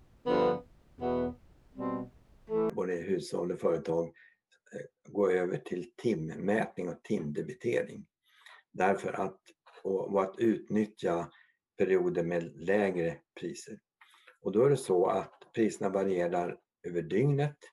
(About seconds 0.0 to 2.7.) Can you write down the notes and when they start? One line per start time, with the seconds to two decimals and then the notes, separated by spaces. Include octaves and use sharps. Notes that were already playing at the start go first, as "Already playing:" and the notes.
0.26 G2 D3 F3 B3
1.00 E2 B2 B3
1.75 B2 G3 C4
2.49 E3 A3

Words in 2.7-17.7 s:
både i hushåll och företag, eh, gå över till timmätning och timdebitering. Därför att, och, att utnyttja perioder med lägre priser. Och då är det så att priserna varierar över dygnet.